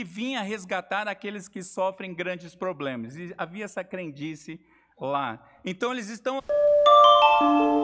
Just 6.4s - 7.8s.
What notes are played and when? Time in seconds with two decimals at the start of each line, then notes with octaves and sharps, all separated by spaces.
6.49 D5
6.67 D5
6.86 F5 D6
7.04 F5 C6
7.22 F5 A5
7.41 D4
7.60 A4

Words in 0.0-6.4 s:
vinha resgatar aqueles que sofrem grandes problemas. E havia essa crendice lá. Então eles estão